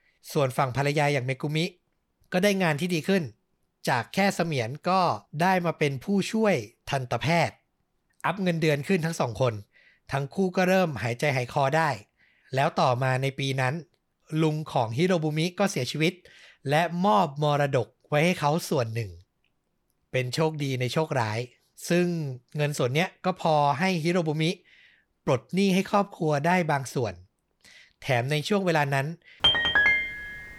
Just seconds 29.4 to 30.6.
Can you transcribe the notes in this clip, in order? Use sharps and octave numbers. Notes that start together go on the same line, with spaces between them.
G7
A#6
G7
G#6
C7